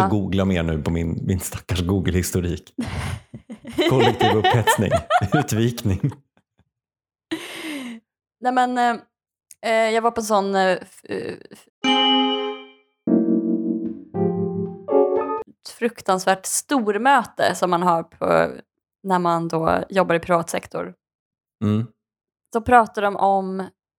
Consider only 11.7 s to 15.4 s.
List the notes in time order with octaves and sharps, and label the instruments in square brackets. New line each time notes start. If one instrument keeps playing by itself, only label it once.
[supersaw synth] C4 [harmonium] G#4 [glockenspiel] D7 G7 [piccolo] F#7
[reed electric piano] F#3 A3 A#3 C#4 D#4 E4
G#2 F3 G#3 G4
C#4 F#4 G#4 A4 C#5 D5
A4 A5 D#6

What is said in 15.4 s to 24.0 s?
fruktansvärt stormöte som man har på, när man då jobbar i privatsektor. Mm. Då pratade de om